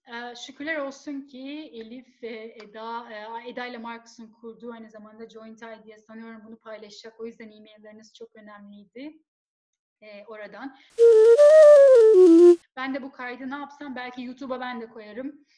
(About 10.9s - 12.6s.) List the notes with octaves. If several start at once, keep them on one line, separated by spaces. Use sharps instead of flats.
A#4
A4
A#4
D5
D#5
D5
C#5
C5
A#4
A4
F#4
E4
F4